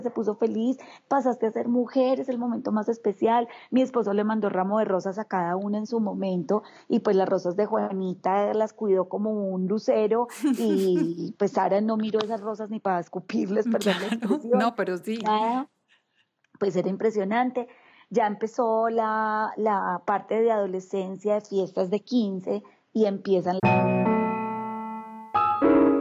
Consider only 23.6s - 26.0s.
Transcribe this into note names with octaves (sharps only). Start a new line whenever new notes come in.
B2 F#3 D#5 A5 D#7
A3
G#5 D#6 E6
C#4 D#4 E4 G#4 A#4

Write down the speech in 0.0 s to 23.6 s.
se puso feliz, pasaste a ser mujer, es el momento más especial. Mi esposo le mandó ramo de rosas a cada una en su momento y pues las rosas de Juanita las cuidó como un lucero y pues Sara no miró esas rosas ni para escupirles, perdón No, pero sí pues era impresionante. Ya empezó la, la parte de adolescencia, de fiestas de 15 y empiezan